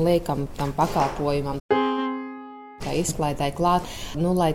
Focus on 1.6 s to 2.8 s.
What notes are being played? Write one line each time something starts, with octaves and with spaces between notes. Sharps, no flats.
C4 G#4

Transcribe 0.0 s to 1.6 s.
liekam tam pakalpojumam,